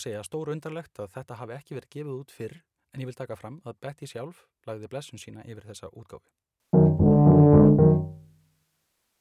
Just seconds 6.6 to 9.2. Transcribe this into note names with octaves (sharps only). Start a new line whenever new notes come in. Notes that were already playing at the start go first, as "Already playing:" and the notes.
F#2 D#3
G#1 D3
F#2 D#3
G#1
F#2 D#3